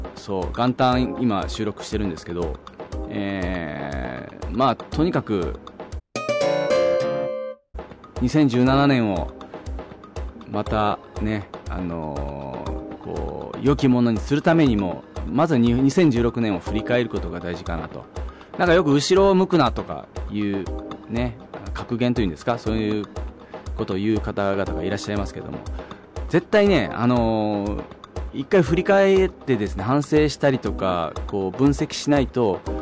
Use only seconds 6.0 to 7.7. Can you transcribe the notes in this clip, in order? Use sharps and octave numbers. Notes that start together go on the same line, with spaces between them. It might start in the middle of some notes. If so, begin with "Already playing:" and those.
D#5
D5
F#2 D3 F3 B4 C#5
F#2 D3 F3 C5 D5
D2 C#3 F3